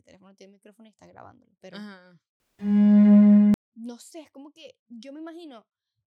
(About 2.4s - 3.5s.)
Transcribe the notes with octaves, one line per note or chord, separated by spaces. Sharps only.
G#3